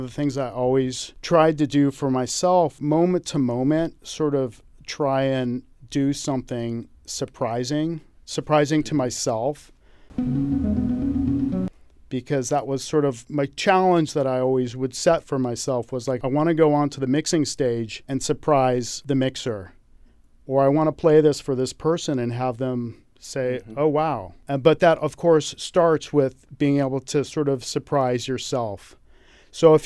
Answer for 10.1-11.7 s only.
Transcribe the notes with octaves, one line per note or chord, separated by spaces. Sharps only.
B3
C#3
C#4
E2 B3
G#3
B2 B3
B3
E2 C#4
B3
B2 C#4
B3
F#3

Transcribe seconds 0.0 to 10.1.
the things I always tried to do for myself moment to moment sort of try and do something surprising surprising to myself